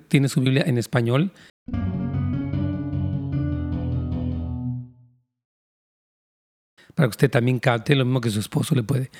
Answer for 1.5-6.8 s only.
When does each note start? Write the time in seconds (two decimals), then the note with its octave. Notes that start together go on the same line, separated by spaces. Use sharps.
1.68 B3
1.73 F#2 A#3
1.87 F#3
1.93 C#3
2.00 A#3
2.13 F#2 B3
2.33 C#3 C#4
2.53 F#2 D4
2.73 C#3
2.92 F#2
3.13 C#3
3.32 E2 D4
3.52 B2
3.72 E2
3.92 B2
4.11 E2
4.31 B2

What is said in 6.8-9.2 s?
para que usted también capte, lo mismo que su esposo le puede.